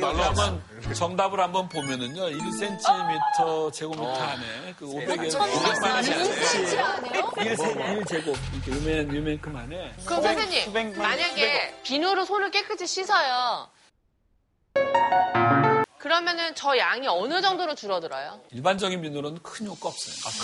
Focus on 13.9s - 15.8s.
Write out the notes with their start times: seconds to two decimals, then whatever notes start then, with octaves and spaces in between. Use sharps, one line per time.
14.76 C#5
14.94 A#5
15.12 F#5
15.35 A#2
15.50 C#3
15.64 A4